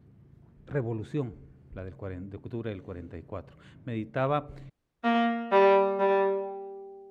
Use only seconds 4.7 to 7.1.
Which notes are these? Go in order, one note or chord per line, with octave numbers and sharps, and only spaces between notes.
A#3
G3
G3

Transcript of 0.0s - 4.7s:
revolución, la del de octubre del 44. Meditaba